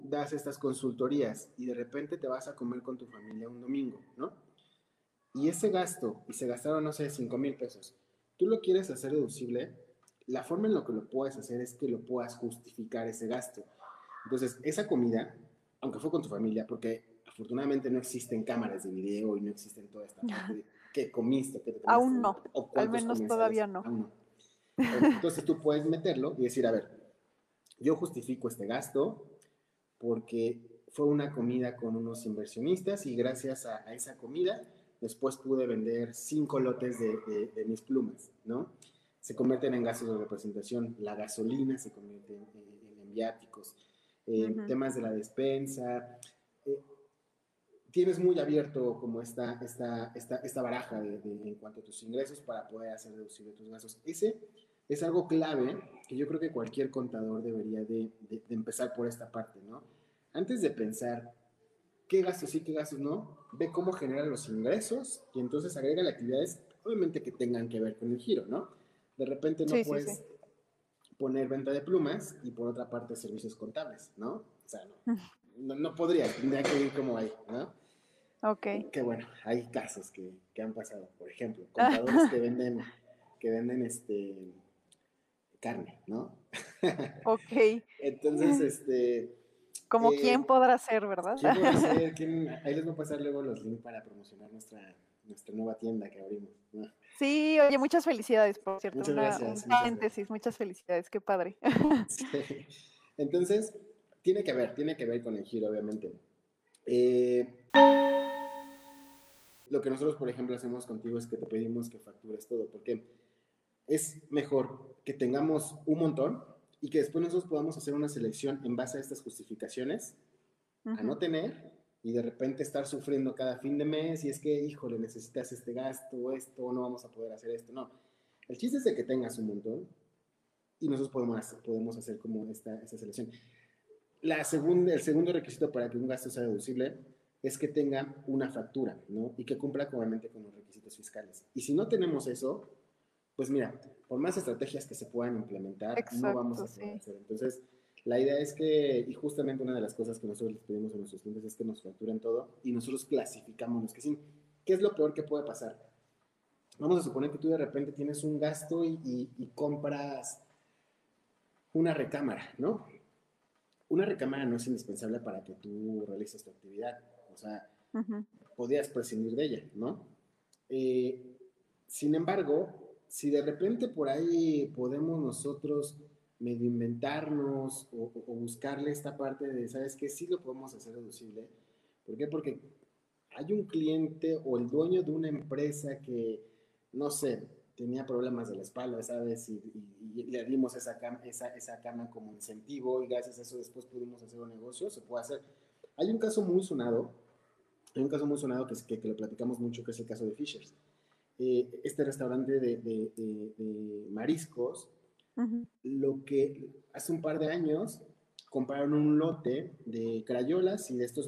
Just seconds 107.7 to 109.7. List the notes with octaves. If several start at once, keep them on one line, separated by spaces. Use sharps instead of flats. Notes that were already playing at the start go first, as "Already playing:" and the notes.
C#4 C#5 A5 A#5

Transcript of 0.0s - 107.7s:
das estas consultorías y de repente te vas a comer con tu familia un domingo, ¿no? Y ese gasto, y se gastaron, no sé, 5 mil pesos, tú lo quieres hacer deducible, la forma en la que lo puedes hacer es que lo puedas justificar ese gasto. Entonces, esa comida, aunque fue con tu familia, porque afortunadamente no existen cámaras de video y no existen toda esta parte de qué comiste, qué te comiste, Aún no, o al menos todavía no. Aún no. Entonces tú puedes meterlo y decir, a ver, yo justifico este gasto porque fue una comida con unos inversionistas y gracias a, a esa comida después pude vender cinco lotes de, de, de, mis plumas, ¿no? Se convierten en gastos de representación, la gasolina se convierte en, en, en viáticos, eh, uh -huh. temas de la despensa. Eh, tienes muy abierto como esta, esta, esta, esta baraja de, en cuanto a tus ingresos para poder hacer deducible tus gastos. Ese es algo clave que yo creo que cualquier contador debería de, de, de, empezar por esta parte, ¿no? Antes de pensar qué gastos sí, qué gastos no, ve cómo generan los ingresos y entonces agrega actividades, obviamente que tengan que ver con el giro, ¿no? De repente no sí, puedes sí, sí. poner venta de plumas y por otra parte servicios contables, ¿no? O sea, no, no, no podría, tendría que ir como ahí, ¿no? Ok. Que bueno, hay casos que, que han pasado, por ejemplo, contadores que venden, que venden este carne, ¿no? Ok. Entonces, este. Como eh, quién podrá ser, ¿verdad? ¿quién podrá ser? ¿Quién? Ahí les voy a pasar luego los links para promocionar nuestra, nuestra nueva tienda que abrimos. ¿no? Sí, oye, muchas felicidades, por cierto. Muchas Una, gracias. Un paréntesis, muchas, muchas felicidades, qué padre. Sí. Entonces, tiene que ver, tiene que ver con el giro, obviamente. Eh,